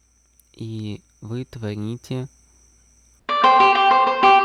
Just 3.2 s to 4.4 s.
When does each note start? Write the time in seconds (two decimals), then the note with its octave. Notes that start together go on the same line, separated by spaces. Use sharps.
3.29 D5
3.44 C5 G5
3.60 G4
3.75 G4
3.91 C5
4.07 C5
4.23 G4